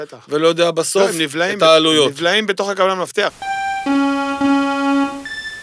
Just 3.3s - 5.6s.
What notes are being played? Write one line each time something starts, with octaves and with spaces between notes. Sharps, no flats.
G5
C#4
C#4
A6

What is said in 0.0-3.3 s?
בטח. ולא יודע בסוף הם נבלעים את העלויות. נבלעים בתוך הקבלן מפתח.